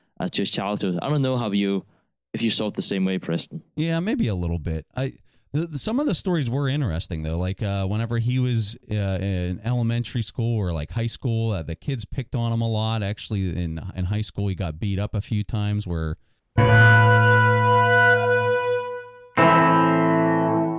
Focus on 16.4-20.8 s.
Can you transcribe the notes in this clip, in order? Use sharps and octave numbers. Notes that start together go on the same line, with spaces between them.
A2 B4 F5 B5 F#6
A2 E3 C4